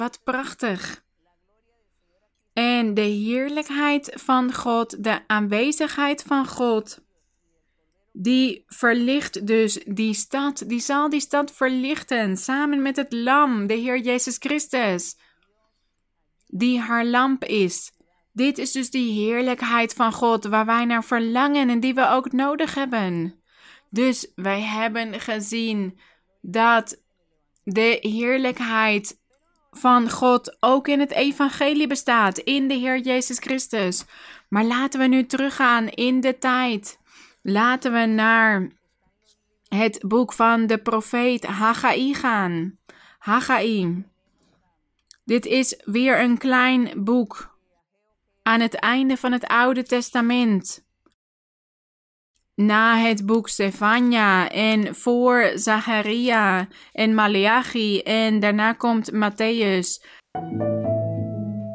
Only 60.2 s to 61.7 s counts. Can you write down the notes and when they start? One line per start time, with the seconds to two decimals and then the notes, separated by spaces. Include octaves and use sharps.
60.35 E3 F#5
60.52 A2
60.60 D5
60.68 A3
60.84 A2 E5
61.01 E3
61.17 A2
61.34 G#3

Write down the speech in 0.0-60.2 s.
Wat prachtig. En de heerlijkheid van God, de aanwezigheid van God die verlicht dus die stad. Die zal die stad verlichten samen met het lam, de Heer Jezus Christus, die haar lamp is. Dit is dus die heerlijkheid van God waar wij naar verlangen en die we ook nodig hebben. Dus wij hebben gezien dat de heerlijkheid van God ook in het evangelie bestaat, in de Heer Jezus Christus. Maar laten we nu teruggaan in de tijd. Laten we naar het boek van de profeet Haggai gaan. Haggai. Dit is weer een klein boek aan het einde van het Oude Testament. Na het boek Stefania en voor Zacharia en Malachi en daarna komt Matthäus.